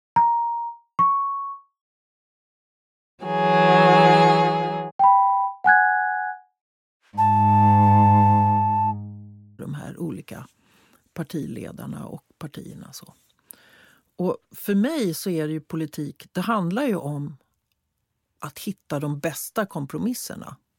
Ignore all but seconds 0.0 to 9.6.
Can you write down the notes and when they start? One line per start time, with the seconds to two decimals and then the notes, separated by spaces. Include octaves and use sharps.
0.16 A#5
0.99 C#6
3.24 E3 F#3 G#4
4.99 G5 B5
5.64 F#5 G#5 F#6 G#6
7.18 G#2 A5